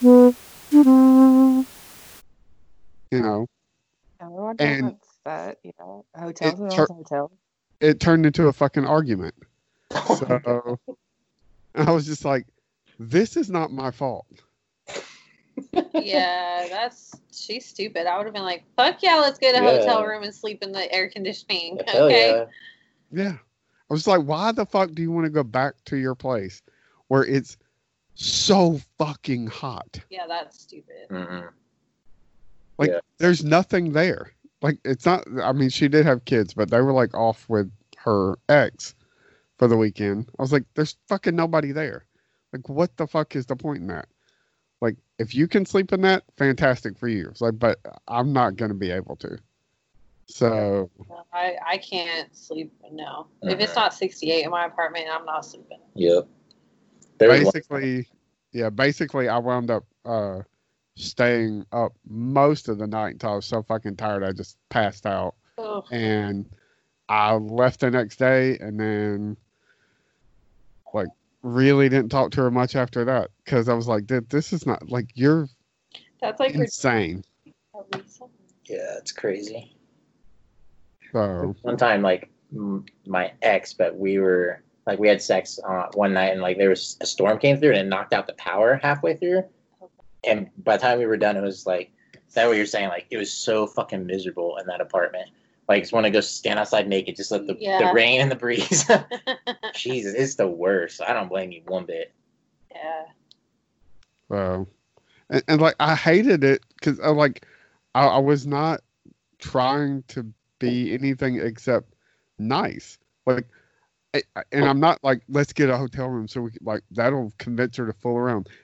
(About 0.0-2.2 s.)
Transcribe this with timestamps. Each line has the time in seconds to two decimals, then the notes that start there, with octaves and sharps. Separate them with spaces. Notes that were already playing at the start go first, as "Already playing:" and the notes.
0.02 B3
0.72 D4
0.84 C4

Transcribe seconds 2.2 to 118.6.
You know, Everyone And wants that, you know. Hotels it tur- hotels. it turned into a fucking argument. So I was just like, this is not my fault. yeah, that's she's stupid. I would have been like, "Fuck yeah, let's get a Yeah. hotel room and sleep in the air conditioning." Hell okay. yeah. Yeah. I was like, why the fuck do you want to go back to your place where it's so fucking hot? Yeah, that's stupid. Mhm. Like, Yeah. there's nothing there. Like, it's not, I mean, she did have kids, but they were like off with her ex for the weekend. I was like, there's fucking nobody there. Like, what the fuck is the point in that? Like, if you can sleep in that, fantastic for you. It's like, but I'm not going to be able to. So, I I can't sleep. No, if it's Mhm. not 68 in my apartment, I'm not sleeping. Yep. There basically yeah basically i wound up uh staying up most of the night until i was so fucking tired i just passed out Ugh. and i left the next day and then like really didn't talk to her much after that because i was like "Dude, this is not like you're That's like insane yeah, it's crazy. so One time, like m- my ex, but we were like we had sex uh, one night, and like there was a storm came through and it knocked out the power halfway through. And by the time we were done, it was like is that what you're saying? Like it was so fucking miserable in that apartment. Like just want to go stand outside naked, just let the, Yeah. the rain and the breeze. Jesus, it's the worst. I don't blame you one bit. yeah. So, and, and like I hated it because I like I, I was not trying to be anything except nice. Like, I, and I'm not like let's get a hotel room so we can, like that'll convince her to fool around.